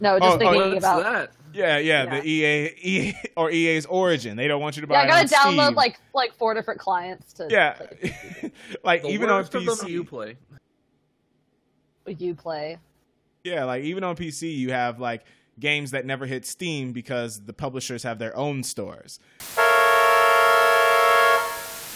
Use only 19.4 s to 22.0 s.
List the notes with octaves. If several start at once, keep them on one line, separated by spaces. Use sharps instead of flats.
A4 A#4 C#5 E5 F5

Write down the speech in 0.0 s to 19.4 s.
no, just Oh, oh, thinking What's about. that? Yeah, yeah, Yeah. the EA, EA or EA's Origin. They don't want you to buy. Yeah, I gotta on download Steam. like like four different clients to. Yeah, play like The even on worst of PC. you play. you play. Yeah, like even on PC, you have like games that never hit Steam because the publishers have their own stores.